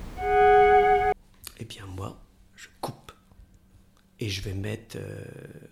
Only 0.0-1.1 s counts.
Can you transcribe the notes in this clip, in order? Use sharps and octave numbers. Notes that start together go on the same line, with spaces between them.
G#4 F#5